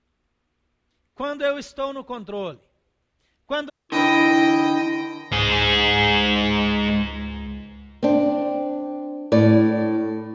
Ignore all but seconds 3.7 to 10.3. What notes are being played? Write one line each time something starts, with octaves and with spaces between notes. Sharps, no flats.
D3 E3 E4 D#5 G5
C#2 G#2 G#4
C4 D4
A2 D5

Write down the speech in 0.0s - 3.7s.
quando eu estou no controle, quando